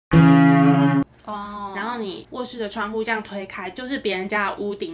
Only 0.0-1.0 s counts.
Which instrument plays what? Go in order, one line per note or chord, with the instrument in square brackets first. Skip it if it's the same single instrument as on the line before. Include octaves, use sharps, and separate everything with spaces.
[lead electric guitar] C#3 [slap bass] E3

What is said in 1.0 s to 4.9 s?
哦，然后你卧室的窗户这样推开，就是别人家的屋顶。